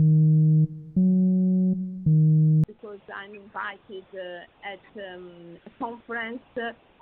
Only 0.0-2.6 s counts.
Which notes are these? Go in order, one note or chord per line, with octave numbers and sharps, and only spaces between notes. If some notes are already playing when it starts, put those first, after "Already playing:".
Already playing: D#3
F#3
D#3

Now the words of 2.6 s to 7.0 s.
because I'm invited uh, at um, a conference uh,